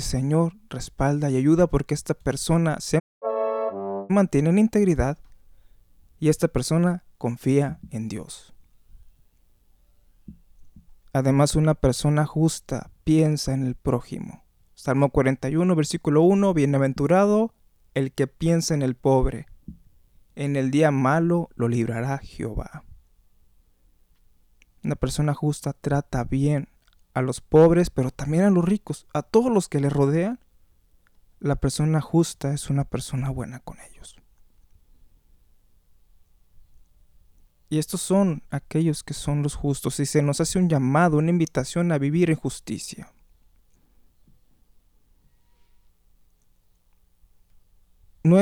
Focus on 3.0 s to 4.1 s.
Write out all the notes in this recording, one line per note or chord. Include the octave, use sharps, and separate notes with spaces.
A#3 A4 C#5 E5
G2